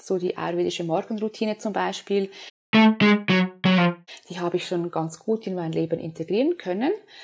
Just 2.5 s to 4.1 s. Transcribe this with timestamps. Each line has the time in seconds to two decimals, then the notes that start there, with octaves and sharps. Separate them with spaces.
2.74 A3
3.02 G#3
3.29 F#3
3.66 F#3
3.78 F3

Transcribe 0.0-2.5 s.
So die ayurvedische Morgenroutine zum Beispiel,